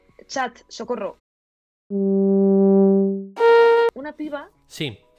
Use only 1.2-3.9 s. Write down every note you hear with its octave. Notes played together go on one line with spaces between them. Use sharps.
G3
A#4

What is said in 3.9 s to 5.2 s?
Una piba Sí,